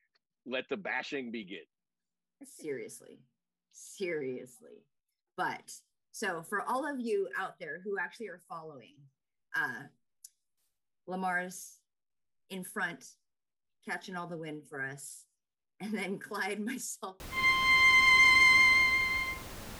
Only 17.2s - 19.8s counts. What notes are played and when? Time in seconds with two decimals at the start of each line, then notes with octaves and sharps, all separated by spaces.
17.35 C6 C7